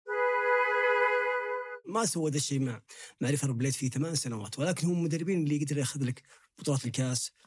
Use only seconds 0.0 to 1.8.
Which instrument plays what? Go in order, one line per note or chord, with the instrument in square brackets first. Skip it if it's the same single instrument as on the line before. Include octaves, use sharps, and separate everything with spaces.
[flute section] G#4 B4 F#6